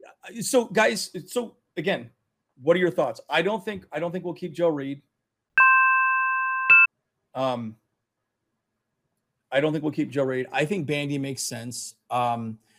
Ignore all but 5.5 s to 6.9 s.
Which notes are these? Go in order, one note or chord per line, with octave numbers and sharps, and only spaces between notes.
C6 G6 E7
F6 E7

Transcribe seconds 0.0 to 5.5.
So, guys, so again what are your thoughts? I don't think I don't think we'll keep Joe Reed.